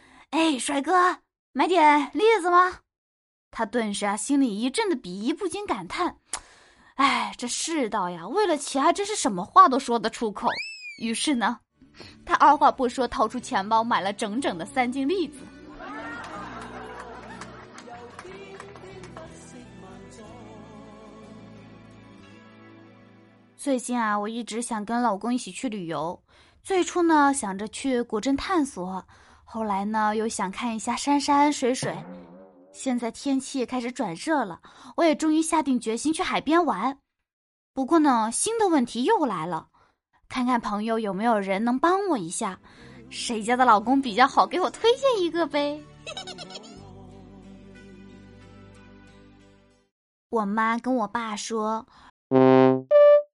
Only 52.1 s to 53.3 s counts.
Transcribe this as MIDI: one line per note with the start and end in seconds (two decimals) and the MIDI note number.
52.32 52.75 48
52.91 53.16 74